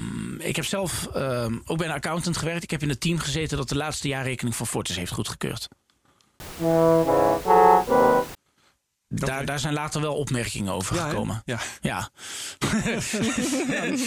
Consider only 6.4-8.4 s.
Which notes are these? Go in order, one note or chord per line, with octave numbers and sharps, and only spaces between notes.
E3
G#2 C#3 E3
F3 F#3 G#4 A4
D#2 C3 F#3 A#3 C4 B4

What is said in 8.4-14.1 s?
Okay. Daar, daar zijn later wel opmerkingen over ja, gekomen. Ja. Ja. ja.